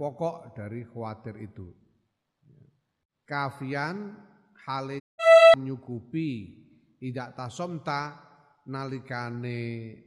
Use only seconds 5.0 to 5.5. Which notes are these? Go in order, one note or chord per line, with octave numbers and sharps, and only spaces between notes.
E5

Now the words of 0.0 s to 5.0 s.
pokok dari khawatir itu. Ya. kafian hale